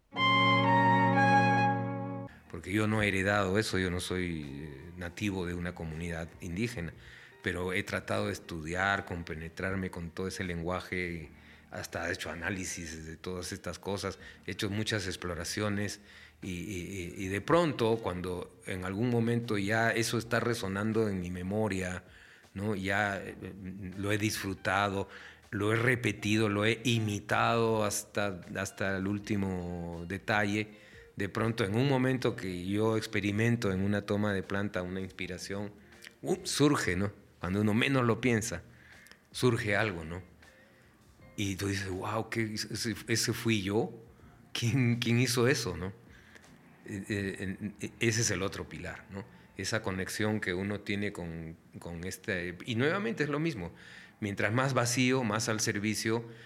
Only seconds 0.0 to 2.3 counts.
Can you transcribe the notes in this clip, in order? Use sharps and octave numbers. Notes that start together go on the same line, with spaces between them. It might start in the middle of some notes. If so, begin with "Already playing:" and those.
A#2 F#3 C#4 C6
A#5
G#5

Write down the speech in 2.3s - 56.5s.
Porque yo no he heredado eso, yo no soy nativo de una comunidad indígena, pero he tratado de estudiar, compenetrarme con todo ese lenguaje, hasta he hecho análisis de todas estas cosas, he hecho muchas exploraciones y, de pronto cuando en algún momento ya eso está resonando en mi memoria, ¿no? ya eh, lo he disfrutado, lo he repetido, lo he imitado hasta, hasta el último detalle, de pronto en un momento que yo experimento en una toma de planta una inspiración, surge, ¿no? Cuando uno menos lo piensa, surge algo, ¿no? Y tú dices, wow, ¿qué, ese, fui yo. ¿Quién, ¿Quién, hizo eso, no? Eh, eh, ese es el otro pilar. Esa conexión que uno tiene con, con este... Y nuevamente es lo mismo. Mientras más vacío, más al servicio,